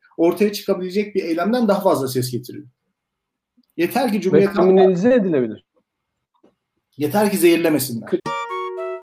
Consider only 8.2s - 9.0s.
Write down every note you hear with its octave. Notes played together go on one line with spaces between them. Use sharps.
A#4 C#5 D6
F#4 C#6
E5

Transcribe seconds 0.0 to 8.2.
ortaya çıkabilecek bir eylemden daha fazla ses getiriyor. Yeter ki Cumhuriyet Halk Partisi edilebilir. Yeter ki zehirlemesinler.